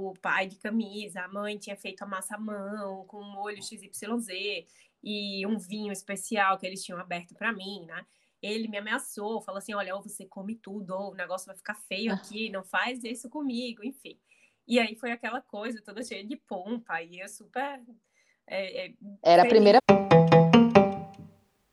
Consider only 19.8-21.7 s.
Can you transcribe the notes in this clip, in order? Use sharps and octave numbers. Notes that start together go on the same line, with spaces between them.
G3
E3
E3
A#3
G3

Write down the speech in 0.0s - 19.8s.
o pai de camisa, a mãe tinha feito a massa à mão com um molho XYZ e um vinho especial que eles tinham aberto para mim, né? ele me ameaçou, falou assim: olha, ou você come tudo, ou o negócio vai ficar feio aqui, não faz isso comigo, enfim. E aí foi aquela coisa toda cheia de pompa, e eu super. É, é, Era a primeira